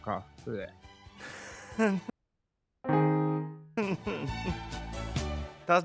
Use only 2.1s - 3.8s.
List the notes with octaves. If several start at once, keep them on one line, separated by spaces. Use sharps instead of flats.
D#3 C4 G#4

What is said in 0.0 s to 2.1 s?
kā.